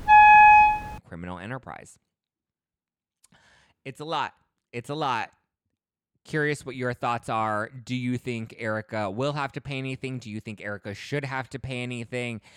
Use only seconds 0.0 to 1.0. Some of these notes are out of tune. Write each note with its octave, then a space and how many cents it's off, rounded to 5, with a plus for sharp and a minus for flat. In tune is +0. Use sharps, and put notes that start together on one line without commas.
G#5 +25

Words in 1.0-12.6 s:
criminal enterprise. It's a lot. It's a lot. Curious what your thoughts are. Do you think Erica will have to pay anything? Do you think Erica should have to pay anything?